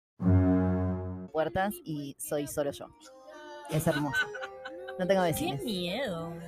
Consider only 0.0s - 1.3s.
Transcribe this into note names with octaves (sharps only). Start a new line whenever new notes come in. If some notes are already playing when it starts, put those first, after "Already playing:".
F#2